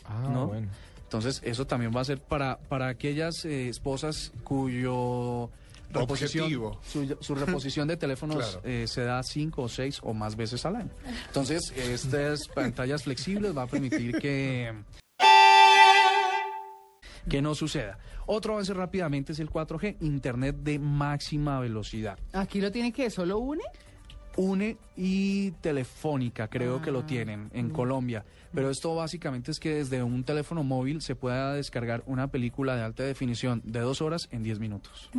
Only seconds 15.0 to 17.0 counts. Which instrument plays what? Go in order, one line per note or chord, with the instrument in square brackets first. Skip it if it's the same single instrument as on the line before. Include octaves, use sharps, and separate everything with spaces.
[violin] G4 A5